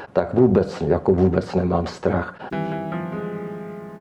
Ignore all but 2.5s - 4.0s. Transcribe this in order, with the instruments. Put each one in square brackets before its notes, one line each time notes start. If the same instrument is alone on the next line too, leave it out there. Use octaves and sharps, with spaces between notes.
[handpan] D#3 G3 C4 E4 G4 [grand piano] E3
[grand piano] E3
F3
G#3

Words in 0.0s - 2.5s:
tak vůbec, jako vůbec nemám strach,